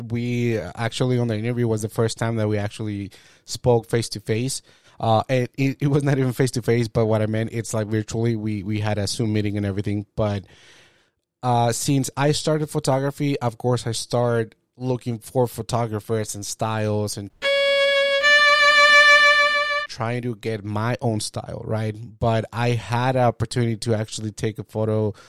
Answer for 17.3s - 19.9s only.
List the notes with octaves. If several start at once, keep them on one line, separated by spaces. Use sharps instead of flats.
C#5
D5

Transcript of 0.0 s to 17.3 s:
We actually on the interview was the first time that we actually spoke face to face. Uh, it, it, it was not even face to face, but what I meant, it's like virtually. We we had a Zoom meeting and everything. But uh, since I started photography, of course, I started looking for photographers and styles and